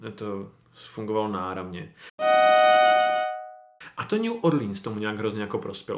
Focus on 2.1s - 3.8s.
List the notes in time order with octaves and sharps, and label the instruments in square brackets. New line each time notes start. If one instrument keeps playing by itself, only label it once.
[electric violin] D#5 F#5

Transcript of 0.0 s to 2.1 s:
To fungovalo náramně.